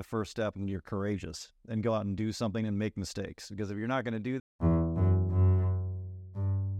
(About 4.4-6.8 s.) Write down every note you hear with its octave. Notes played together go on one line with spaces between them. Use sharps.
E2
F#2
F#2
G2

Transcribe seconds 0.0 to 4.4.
first step and you're courageous and go out and do something and make mistakes. Because if you're not going to do